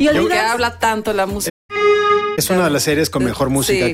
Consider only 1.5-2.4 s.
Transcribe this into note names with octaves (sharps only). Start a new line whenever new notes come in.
G#4